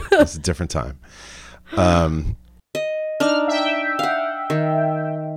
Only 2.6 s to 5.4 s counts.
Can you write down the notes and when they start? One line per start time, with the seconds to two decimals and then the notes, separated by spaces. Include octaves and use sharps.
2.75 D#5
3.20 D4 D#4 D5 F6
3.48 E5 G5
3.99 F5 F#5
4.50 D#3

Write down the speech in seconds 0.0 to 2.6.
As a different time. Um,